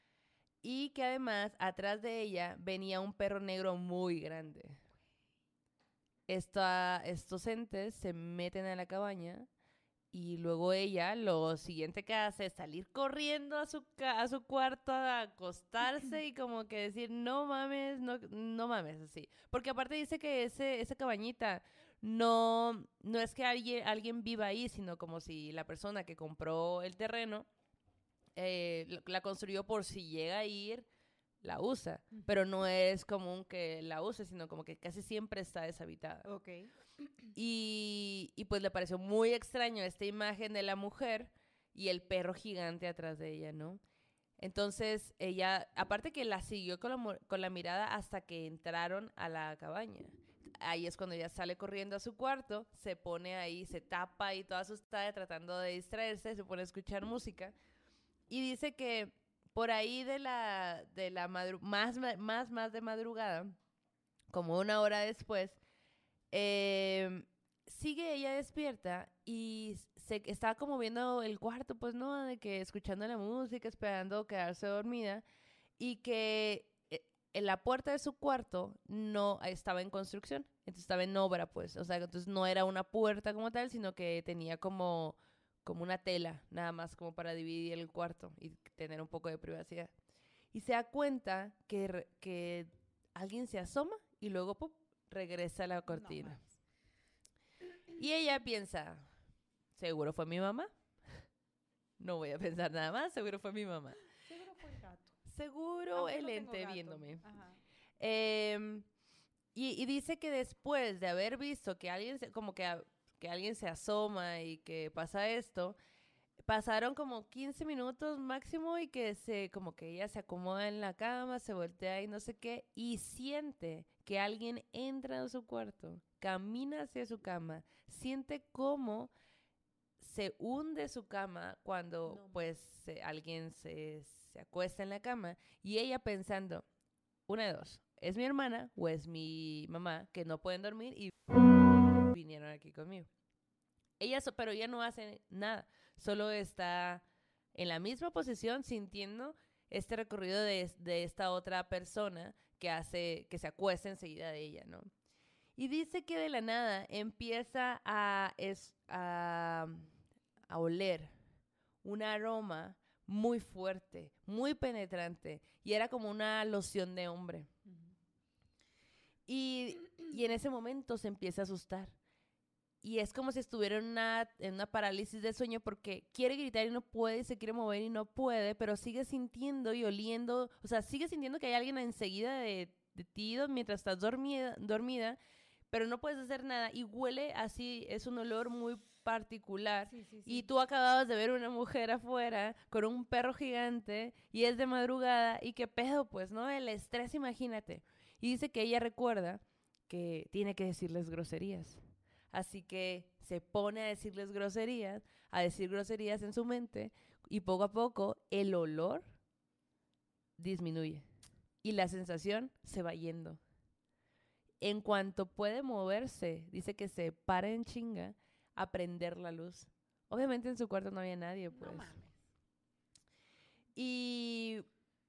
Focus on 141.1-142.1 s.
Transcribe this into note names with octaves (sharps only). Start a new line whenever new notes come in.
F#2 B3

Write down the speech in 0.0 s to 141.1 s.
Y que además, atrás de ella, venía un perro negro muy grande. Estos entes se meten a la cabaña y luego ella lo siguiente que hace es salir corriendo a su, a su cuarto a acostarse y como que decir, no mames, no, no mames, así. Porque aparte dice que ese, esa cabañita no, no es que alguien, alguien viva ahí, sino como si la persona que compró el terreno eh, la construyó por si llega a ir, la usa. Pero no es común que la use, sino como que casi siempre está deshabitada. Ok. Y, pues le pareció muy extraño esta imagen de la mujer y el perro gigante atrás de ella, ¿no? Entonces ella, aparte que la siguió con la, con la mirada hasta que entraron a la cabaña. Ahí es cuando ella sale corriendo a su cuarto, se pone ahí, se tapa y toda asustada tratando de distraerse, se pone a escuchar música y dice que por ahí de la, de la más, más, más de madrugada, como una hora después, eh, sigue ella despierta y se está como viendo el cuarto, pues no, de que escuchando la música, esperando quedarse dormida y que eh, en la puerta de su cuarto no estaba en construcción, entonces estaba en obra, pues, o sea, entonces no era una puerta como tal, sino que tenía como como una tela, nada más como para dividir el cuarto y tener un poco de privacidad. Y se da cuenta que, que alguien se asoma y luego ¡pum! Regresa a la cortina. y ella piensa, seguro fue mi mamá. No voy a pensar nada más, seguro fue mi mamá. Seguro fue el gato. Seguro Aunque el no ente gato. viéndome. Ajá. Eh, y, y dice que después de haber visto que alguien se, como que, a- que alguien se asoma y que pasa esto, pasaron como 15 minutos máximo y que se como que ella se acomoda en la cama, se voltea y no sé qué y siente que alguien entra en su cuarto, camina hacia su cama, siente cómo se hunde su cama cuando No. pues se- alguien se, se acuesta en la cama y ella pensando, una de dos, ¿es mi hermana o es mi mamá que no pueden dormir y